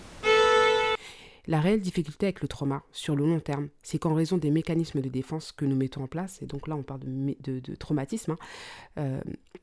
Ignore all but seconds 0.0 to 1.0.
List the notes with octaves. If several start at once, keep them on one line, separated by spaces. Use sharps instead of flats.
A4 B4